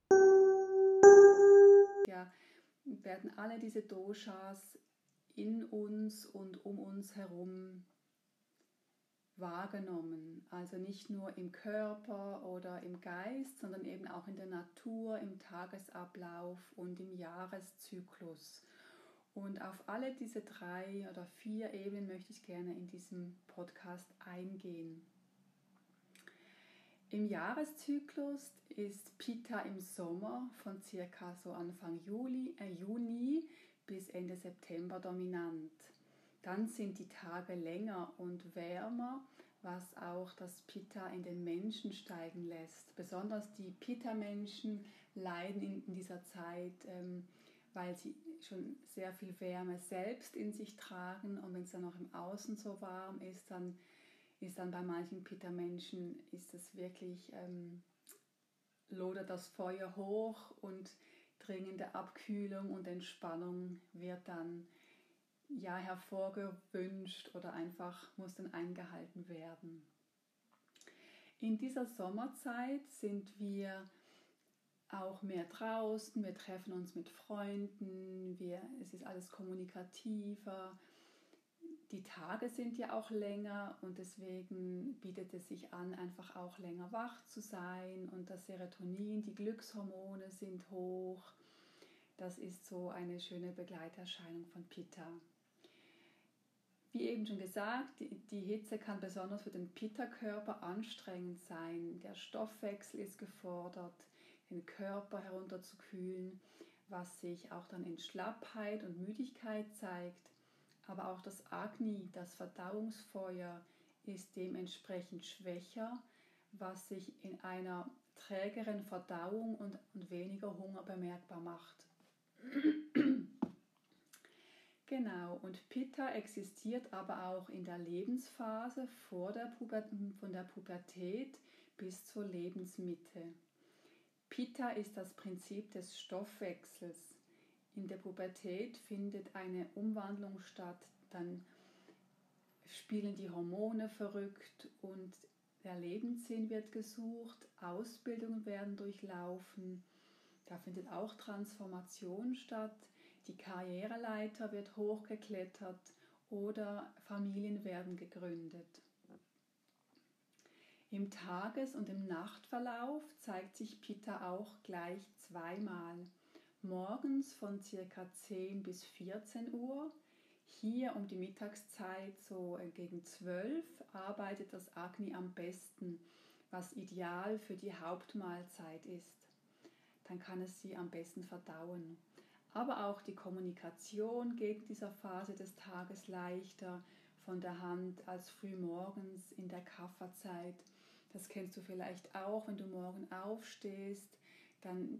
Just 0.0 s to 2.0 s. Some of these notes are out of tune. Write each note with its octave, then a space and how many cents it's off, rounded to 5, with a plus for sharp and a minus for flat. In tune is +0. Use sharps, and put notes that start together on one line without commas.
G4 -35
G4 +35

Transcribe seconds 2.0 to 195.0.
ja werden alle diese Doshas in uns und um uns herum wahrgenommen. Also nicht nur im Körper oder im Geist, sondern eben auch in der Natur, im Tagesablauf und im Jahreszyklus. Und auf alle diese drei oder vier Ebenen möchte ich gerne in diesem Podcast eingehen. Im Jahreszyklus ist Pitta im Sommer von circa so Anfang Juli, äh Juni bis Ende September dominant. Dann sind die Tage länger und wärmer, was auch das Pitta in den Menschen steigen lässt. Besonders die Pitta-Menschen leiden in, dieser Zeit, ähm, weil sie schon sehr viel Wärme selbst in sich tragen und wenn es dann auch im Außen so warm ist, dann ist dann bei manchen Pitta-Menschen, ist es wirklich, ähm, lodert das Feuer hoch und dringende Abkühlung und Entspannung wird dann ja hervorgewünscht oder einfach muss dann eingehalten werden. In dieser Sommerzeit sind wir auch mehr draußen, wir treffen uns mit Freunden, wir, es ist alles kommunikativer, die Tage sind ja auch länger und deswegen bietet es sich an, einfach auch länger wach zu sein und das Serotonin, die Glückshormone sind hoch. Das ist so eine schöne Begleiterscheinung von Pitta. Wie eben schon gesagt, die Hitze kann besonders für den Pitta-Körper anstrengend sein. Der Stoffwechsel ist gefordert, den Körper herunterzukühlen, was sich auch dann in Schlappheit und Müdigkeit zeigt aber auch das Agni, das Verdauungsfeuer, ist dementsprechend schwächer, was sich in einer trägeren Verdauung und, und weniger Hunger bemerkbar macht. genau, und Pitta existiert aber auch in der Lebensphase vor der von der Pubertät bis zur Lebensmitte. Pitta ist das Prinzip des Stoffwechsels. In der Pubertät findet eine Umwandlung statt, dann spielen die Hormone verrückt und der Lebenssinn wird gesucht, Ausbildungen werden durchlaufen, da findet auch Transformation statt, die Karriereleiter wird hochgeklettert oder Familien werden gegründet. Im Tages- und im Nachtverlauf zeigt sich Pitta auch gleich zweimal morgens von circa 10 bis 14 Uhr. Hier um die Mittagszeit, so äh, gegen 12, arbeitet das Agni am besten, was ideal für die Hauptmahlzeit ist. Dann kann es sie am besten verdauen. Aber auch die Kommunikation geht in dieser Phase des Tages leichter von der Hand als früh morgens in der Kafferzeit. Das kennst du vielleicht auch, wenn du morgen aufstehst dann,